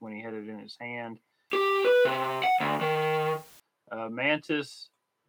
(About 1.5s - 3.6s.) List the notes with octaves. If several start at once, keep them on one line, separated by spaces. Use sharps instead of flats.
G4
B4
C3
F#5
D2
D#3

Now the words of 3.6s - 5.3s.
Uh, Mantis,